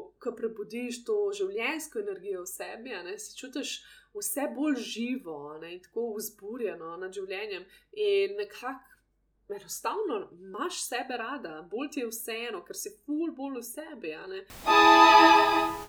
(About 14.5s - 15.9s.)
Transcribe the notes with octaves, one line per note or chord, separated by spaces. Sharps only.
E4 G#4 G#5 A5 B5 D#6